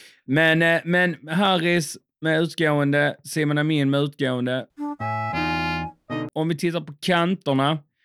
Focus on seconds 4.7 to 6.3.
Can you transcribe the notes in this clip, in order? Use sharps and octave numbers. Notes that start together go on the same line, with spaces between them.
D4
A2 E5 G#5
E2 D#4 F4
B2 D3 D#4 D#5